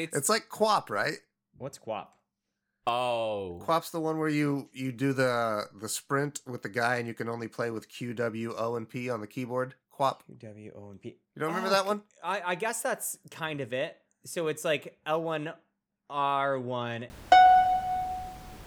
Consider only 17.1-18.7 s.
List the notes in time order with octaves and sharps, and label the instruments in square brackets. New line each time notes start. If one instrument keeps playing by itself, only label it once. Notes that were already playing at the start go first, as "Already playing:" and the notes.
[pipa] F#5